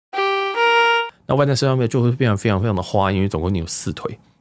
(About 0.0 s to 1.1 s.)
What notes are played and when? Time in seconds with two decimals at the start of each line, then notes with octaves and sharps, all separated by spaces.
0.14 G4
0.56 A#4